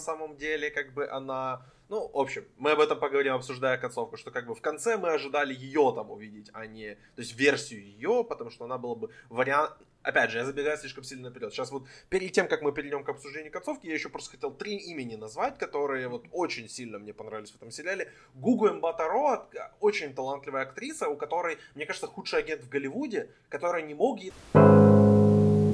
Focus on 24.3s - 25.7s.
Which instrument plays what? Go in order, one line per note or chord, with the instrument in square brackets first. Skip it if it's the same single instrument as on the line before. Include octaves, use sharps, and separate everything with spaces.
[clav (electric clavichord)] G#1 C#4 B4 C5 E5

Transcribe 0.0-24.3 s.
самом деле, как бы она ну, в общем, мы об этом поговорим, обсуждая концовку, что как бы в конце мы ожидали ее там увидеть, а не, то есть версию ее, потому что она была бы вариант, опять же, я забегаю слишком сильно наперед. Сейчас вот перед тем, как мы перейдем к обсуждению концовки, я еще просто хотел три имени назвать, которые вот очень сильно мне понравились в этом сериале. Гугу Эмбатаро, очень талантливая актриса, у которой, мне кажется, худший агент в Голливуде, которая не мог ей